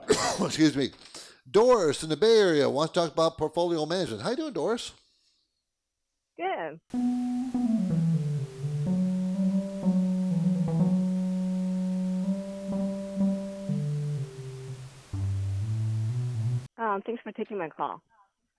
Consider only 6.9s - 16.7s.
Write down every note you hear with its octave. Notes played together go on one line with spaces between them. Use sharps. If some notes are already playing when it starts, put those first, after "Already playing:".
B3
C4
B3
A3
F#3
E3
D3
C3
D3
F#3
G3
F#3
G3
F#3
E3
F#3
E3
E3
F#3
G3
G3
G3
D3
C3
G2
A2
B2
A2
B2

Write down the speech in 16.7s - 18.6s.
Um, thanks for taking my call.